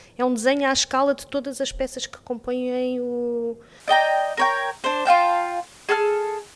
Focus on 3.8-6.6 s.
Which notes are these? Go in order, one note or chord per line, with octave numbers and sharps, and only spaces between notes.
D5 D#5 G5 A#5
A#4 C#5 G5
D4 C5
F4 F5 G5 A5
G#4 A4 A5 F6